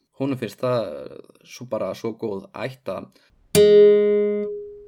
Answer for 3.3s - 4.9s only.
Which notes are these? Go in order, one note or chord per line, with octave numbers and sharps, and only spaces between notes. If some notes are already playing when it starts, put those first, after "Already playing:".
G#3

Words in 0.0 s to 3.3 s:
húnum finnst það svo bara svo góð ætt að